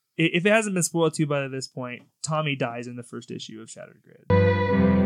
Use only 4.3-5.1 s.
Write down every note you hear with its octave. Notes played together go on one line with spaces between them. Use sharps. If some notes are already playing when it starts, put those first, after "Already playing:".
Already playing: G2 F3 B4
F2 C3 G3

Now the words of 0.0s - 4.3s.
if it hasn't been spoiled to you by this point, Tommy dies in the first issue of Shattered Grid.